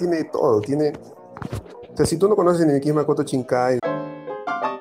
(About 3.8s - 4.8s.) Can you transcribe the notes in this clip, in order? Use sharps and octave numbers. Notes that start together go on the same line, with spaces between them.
D#2 D3 C5 C#5 E5
G#4 C5
F5 F#5 C6 D6 F6
D5 D#5 A5 C#6 D#6